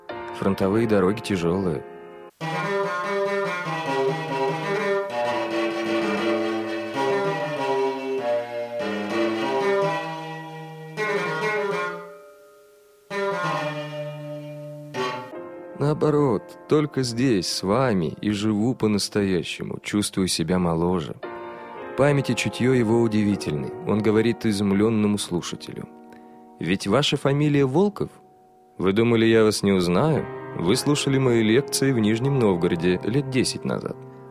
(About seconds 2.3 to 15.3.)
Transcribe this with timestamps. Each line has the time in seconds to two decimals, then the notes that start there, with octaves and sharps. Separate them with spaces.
2.41 D#3
2.52 F3
2.63 G3
2.83 F3
3.04 G3
3.25 G3
3.45 F3
3.65 D#3
3.86 C3
4.07 D#3
4.28 C3
4.48 D#3
4.63 G3
4.74 G#3
4.79 G3
5.10 A#2
5.25 A#2
5.31 G#2
5.51 G#2
5.70 G#2
5.86 G#2
6.02 G2
6.17 G#2
6.94 C3
7.10 G3
7.24 D#3
7.40 D3
7.56 C3
8.18 A#2
8.79 G2
9.10 G#2
9.41 C3
9.60 G3
9.82 D#3
10.97 G#3
11.07 G3
11.16 F3
11.25 D#3
11.41 G#3
11.56 G3
11.71 F3
13.11 G3
13.31 F3
13.43 D#3
13.52 D3
14.94 A#2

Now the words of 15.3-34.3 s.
«Наоборот, только здесь, с вами, и живу по-настоящему, чувствую себя моложе». Память и чутье его удивительны. Он говорит изумленному слушателю. «Ведь ваша фамилия Волков? Вы думали, я вас не узнаю? Вы слушали мои лекции в Нижнем Новгороде лет десять назад».